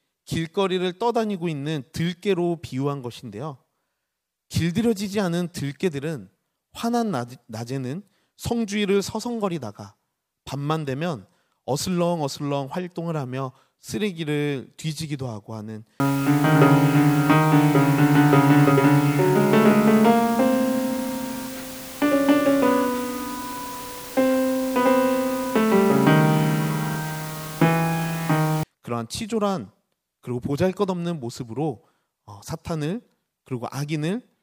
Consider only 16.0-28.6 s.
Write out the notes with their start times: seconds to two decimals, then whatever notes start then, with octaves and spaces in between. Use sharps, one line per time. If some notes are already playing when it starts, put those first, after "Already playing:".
Already playing: C#3
16.26 D3
16.44 D#3
16.55 D3
16.61 C#3
16.95 D3
17.30 D#3
17.52 D3
17.75 C#3
17.98 D3
18.15 D3
18.33 C#3
18.50 D3
18.67 C#3
18.77 C#3
18.84 D3
19.19 F#3
19.35 G#3
19.53 A3
19.65 G#3
19.70 A3
19.87 A3
20.05 A#3
20.39 C4
22.02 D4
22.12 C#4
22.29 D4
22.46 C#4
22.62 B3
24.17 C4
24.76 B3
24.85 C4
25.55 A3
25.71 G3
25.90 C#3
26.07 D#3
27.61 E3
28.29 D#3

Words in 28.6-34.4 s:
그러한 치졸한 그리고 보잘것없는 모습으로 어, 사탄을 그리고 악인을